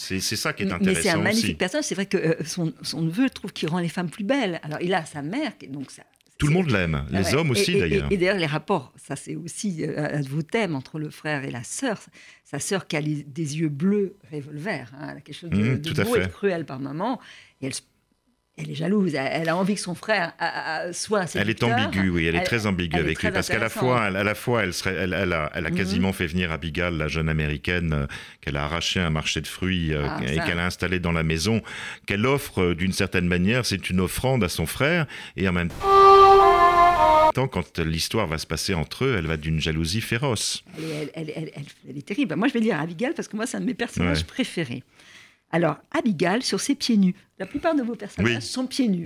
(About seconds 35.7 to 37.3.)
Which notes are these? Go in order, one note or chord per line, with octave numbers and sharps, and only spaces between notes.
G4
F4
D#4